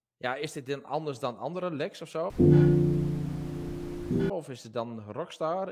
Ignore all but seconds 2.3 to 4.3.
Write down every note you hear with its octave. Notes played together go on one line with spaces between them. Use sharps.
F2 D3 F3
E3 G3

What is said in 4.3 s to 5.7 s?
Of is het dan Rockstar?